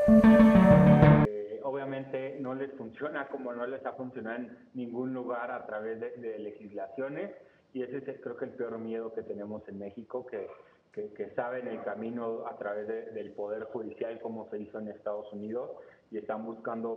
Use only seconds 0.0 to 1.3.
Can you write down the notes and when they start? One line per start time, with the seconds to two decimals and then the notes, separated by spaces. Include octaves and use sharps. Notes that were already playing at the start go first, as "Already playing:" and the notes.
Already playing: D5
0.08 A3
0.24 A3
0.39 A3
0.55 F#3
0.70 D3
0.86 A3
1.02 D3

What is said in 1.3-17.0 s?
obviamente no les funciona como no les ha funcionado en ningún lugar a través de, de legislaciones y ese es creo que el peor miedo que tenemos en México, que que, saben el camino a través del Poder Judicial como se hizo en Estados Unidos y están buscando